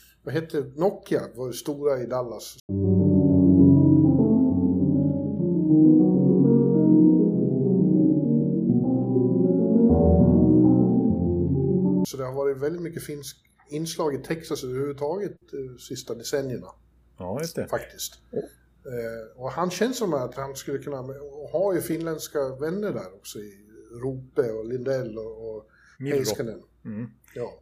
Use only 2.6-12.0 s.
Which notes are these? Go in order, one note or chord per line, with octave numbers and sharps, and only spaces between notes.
G2
F#3
D3
F#2
F#2
E3
C#3
D#4
E3
C4
A3
C4
F#2
G3
D3
C#4
D3
G#3
F3
D#4
D#3
B3
F#3
C#3
C#3
A#3
F#3
D#4
F3
B3
G#3
C3
C3
F#3
D#3
C#4
D3
A#3
F#3
E4
B2
C4
G3
F#4
F3
C#4
A3
A#3
E2
F#3
B2
D#4
F#3
C4
A3
A3
F2
F3
C#3
G4
F#3
D4